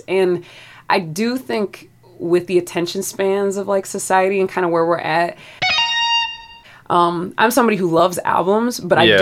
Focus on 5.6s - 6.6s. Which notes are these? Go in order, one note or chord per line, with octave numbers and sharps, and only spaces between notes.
F#5
D#5
A#5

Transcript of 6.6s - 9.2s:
um, I'm somebody who loves albums, but I Yeah.